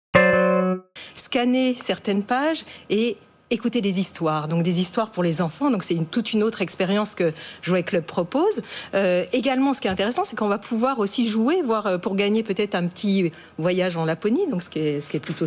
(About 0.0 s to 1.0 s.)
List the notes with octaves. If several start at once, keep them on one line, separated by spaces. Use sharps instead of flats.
F#3 C5 D5
F#3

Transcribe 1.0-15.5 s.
scanner certaines pages et écouter des histoires, donc des histoires pour les enfants. Donc c'est une, toute une autre expérience que Jouet Club propose. Euh, également, ce qui est intéressant, c'est qu'on va pouvoir aussi jouer, voire euh, pour gagner peut-être un petit voyage en Laponie, donc ce qui est, ce qui est plutôt